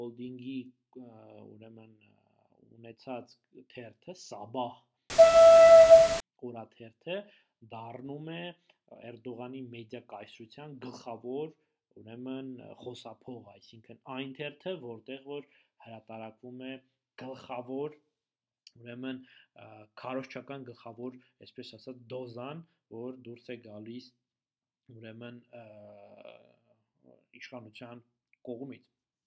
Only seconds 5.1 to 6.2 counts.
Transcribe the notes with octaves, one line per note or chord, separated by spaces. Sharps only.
E5